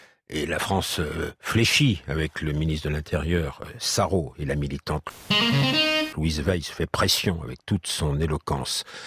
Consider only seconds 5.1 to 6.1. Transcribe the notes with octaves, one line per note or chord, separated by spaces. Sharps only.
G#3
A#3
C#3
C4
D#4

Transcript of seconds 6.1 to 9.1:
Louise Weiss fait pression avec toute son éloquence.